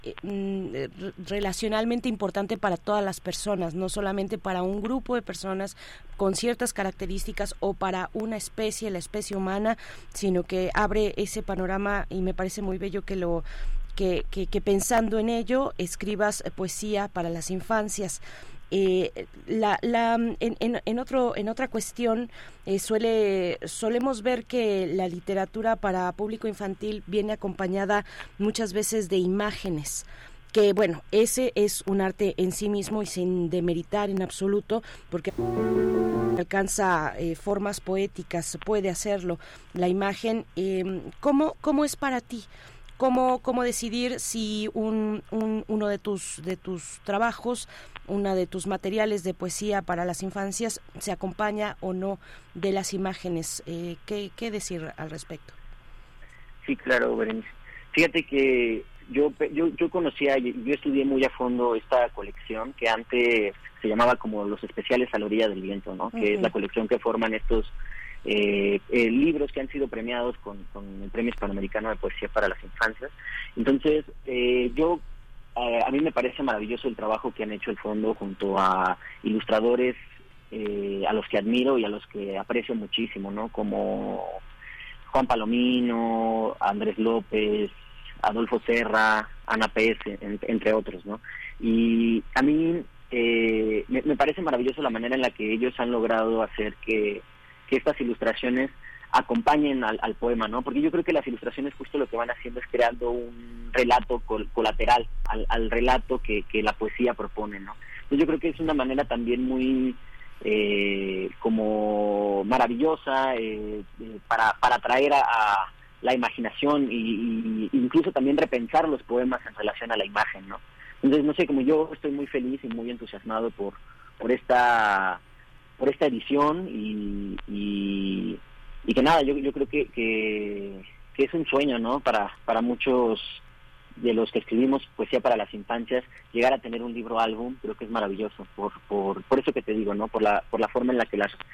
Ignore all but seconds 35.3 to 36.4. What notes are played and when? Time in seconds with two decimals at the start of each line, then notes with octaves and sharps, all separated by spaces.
35.38 A#2 F#4
35.57 A3 F#4
35.75 A3 F#4
35.94 A3 F4
36.12 A#2 G4